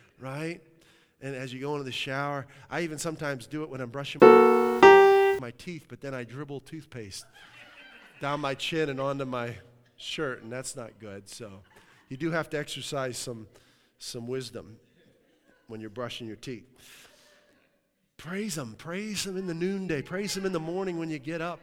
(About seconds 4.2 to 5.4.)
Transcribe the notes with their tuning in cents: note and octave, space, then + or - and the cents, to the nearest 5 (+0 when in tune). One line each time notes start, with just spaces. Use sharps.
A#3 +25 F#4 +0 A4 +0
G4 +0 A#5 +0